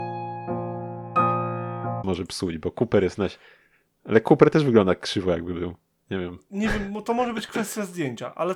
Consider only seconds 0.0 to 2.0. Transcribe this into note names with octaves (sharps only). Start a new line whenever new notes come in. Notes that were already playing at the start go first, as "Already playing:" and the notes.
Already playing: A#2 F3 G#5
A#2 F3
A#2 F3 D#6
A#2 F3